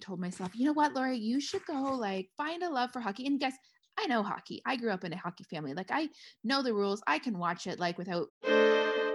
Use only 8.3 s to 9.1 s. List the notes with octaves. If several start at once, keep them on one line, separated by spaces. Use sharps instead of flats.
A3 D4 A4 C5 D#5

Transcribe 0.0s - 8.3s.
told myself, you know what, Lori, you should go like find a love for hockey. And guess, I know hockey. I grew up in a hockey family. Like I know the rules. I can watch it like without